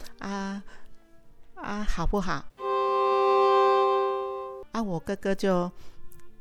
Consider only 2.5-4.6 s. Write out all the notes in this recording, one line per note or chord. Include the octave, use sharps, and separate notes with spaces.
G4 C5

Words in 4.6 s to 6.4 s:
啊，我哥哥就。”